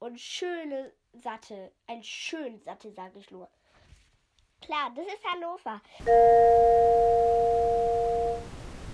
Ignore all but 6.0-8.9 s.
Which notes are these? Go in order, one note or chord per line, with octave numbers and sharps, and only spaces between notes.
A#4 F5